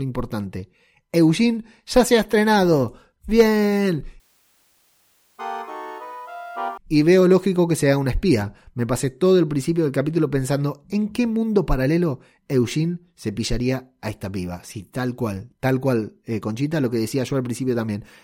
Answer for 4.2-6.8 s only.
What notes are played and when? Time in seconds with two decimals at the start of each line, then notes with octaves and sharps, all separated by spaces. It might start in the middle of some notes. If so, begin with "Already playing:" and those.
5.39 A#3 G4 A4 F#5 C6 D#6
5.68 D#4 F#4 A4 C#6
6.00 B4 D#5
6.27 E5 F5
6.56 B3 F4 G4 A#4 B4 D5